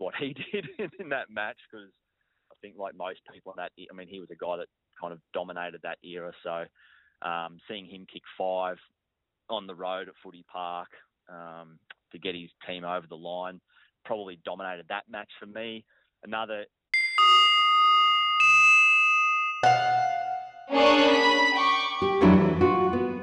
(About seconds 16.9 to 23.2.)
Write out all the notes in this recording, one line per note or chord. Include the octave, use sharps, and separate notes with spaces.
C7
D#6
E7
F5 F#5
A#3 C#4 D4 G#4 C#6 F#6
B5 B6
G5 C#6 D6
G4
F2 E3 F#3 A3 D4 E4
E3
F4 F#4
B3